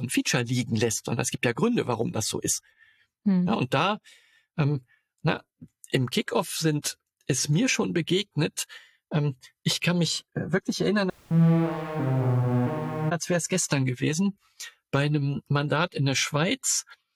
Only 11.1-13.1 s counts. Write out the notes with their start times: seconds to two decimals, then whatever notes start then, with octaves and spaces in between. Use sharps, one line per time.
11.31 E3
11.65 D#3
11.99 C3
12.21 B2
12.44 B2
12.66 D#3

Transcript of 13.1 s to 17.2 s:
als wäre es gestern gewesen, bei einem Mandat in der Schweiz